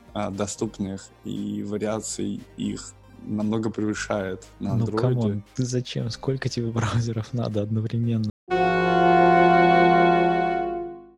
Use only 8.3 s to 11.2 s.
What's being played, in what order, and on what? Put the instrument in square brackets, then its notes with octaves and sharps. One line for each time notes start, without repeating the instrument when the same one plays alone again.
[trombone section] G#1 F4 [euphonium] F3 [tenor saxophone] F#4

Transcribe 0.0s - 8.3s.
а, доступных и вариаций их намного превышает на Android. Ну, come on, ты зачем? Сколько тебе браузеров надо одновременно?